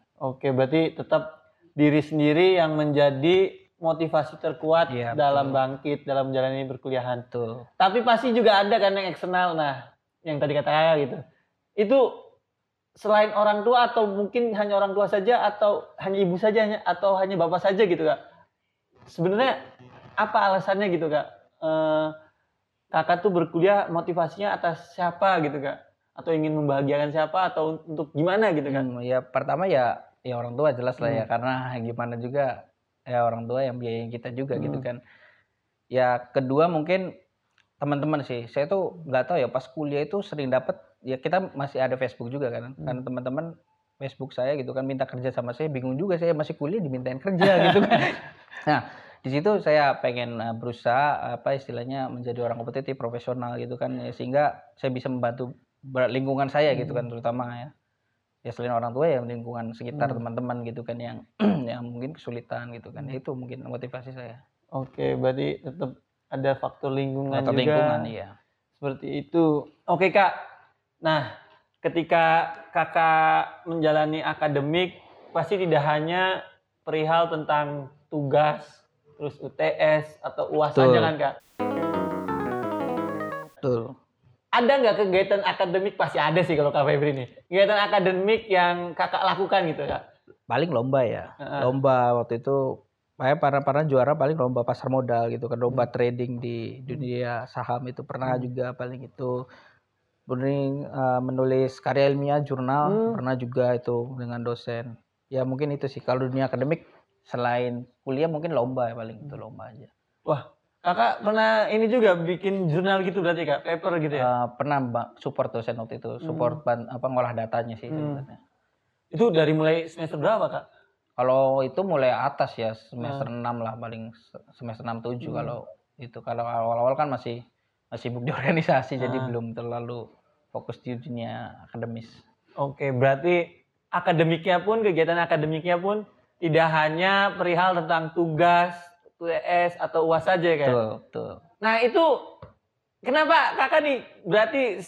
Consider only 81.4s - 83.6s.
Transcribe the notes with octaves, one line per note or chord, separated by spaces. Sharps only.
G#2 B3
C#4
E3
E4
F#2 D#4
F#2
C#2 A4
G#4
B2
F#4
G#2 E4
D#4
E3 C#4
B3
G#2 E4
C#5
D#3
D#5
C#5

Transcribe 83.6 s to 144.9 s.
betul Ada nggak kegiatan akademik? Pasti ada sih kalau kak Febri nih. Kegiatan akademik yang kakak lakukan gitu kak? Paling lomba ya Heeh. lomba waktu itu saya para para juara paling lomba pasar modal gitu kan lomba Hmm. trading di dunia saham itu pernah juga paling itu Kemudian eh, menulis karya ilmiah jurnal Hmm. pernah juga itu dengan dosen ya mungkin itu sih kalau dunia akademik selain kuliah mungkin lomba ya paling itu lomba aja Wah, kakak pernah ini juga bikin jurnal gitu berarti kak? Paper gitu ya? Eh, pernah mbak support dosen waktu itu support ban- apa ngolah datanya sih Hmm. sebenarnya Itu dari mulai semester berapa kak? Kalau itu mulai atas ya semester Hmm. 6 lah paling se- semester 6 7 kalau itu kalau awal-awal kan masih masih sibuk di organisasi jadi Ah. belum terlalu fokus di dunia akademis. Oke, berarti akademiknya pun, kegiatan akademiknya pun tidak hanya perihal tentang tugas, UTS atau UAS saja kan? Betul, betul. Nah itu kenapa kakak nih berarti